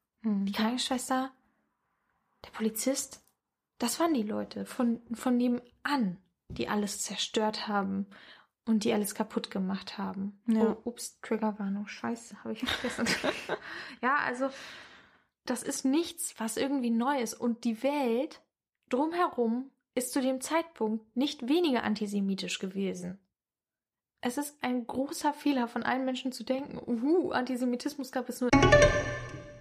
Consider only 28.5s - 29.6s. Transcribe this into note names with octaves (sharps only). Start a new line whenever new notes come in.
C#4
F#4
D5
C5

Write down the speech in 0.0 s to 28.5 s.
Mhm. die Krankenschwester, der Polizist, das waren die Leute von, von nebenan, die alles zerstört haben und die alles kaputt gemacht haben. Ja. Oh, ups, Triggerwarnung, scheiße, habe ich vergessen. ja, also das ist nichts, was irgendwie neu ist. Und die Welt drumherum ist zu dem Zeitpunkt nicht weniger antisemitisch gewesen. Es ist ein großer Fehler von allen Menschen zu denken, uhu, Antisemitismus gab es nur